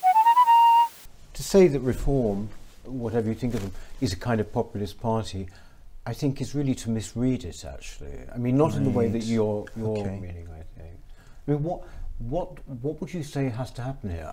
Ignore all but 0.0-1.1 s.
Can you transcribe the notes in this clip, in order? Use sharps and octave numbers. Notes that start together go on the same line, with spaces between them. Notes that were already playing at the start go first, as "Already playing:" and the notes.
F#5
A5
A#5
B5
A#5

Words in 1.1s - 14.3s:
To say that Reform, whatever you think of them, is a kind of populist party, I think is really to misread it. Actually, I mean, not right. in the way that you're you're okay. meaning. I think. I mean, what what what would you say has to happen here?